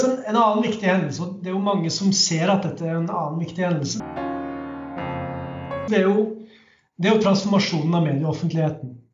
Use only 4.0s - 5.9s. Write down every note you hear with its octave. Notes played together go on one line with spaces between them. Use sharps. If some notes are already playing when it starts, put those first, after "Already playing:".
Already playing: D#2 C#3 F3 D#4 F#4
C#4 F4
F#1 F2 F3
C#5